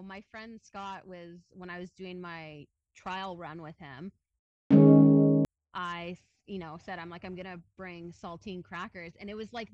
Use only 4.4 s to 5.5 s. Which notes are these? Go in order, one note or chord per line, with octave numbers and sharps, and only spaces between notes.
D#3 G#3 C#4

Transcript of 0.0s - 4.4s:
My friend Scott was when I was doing my trial run with him.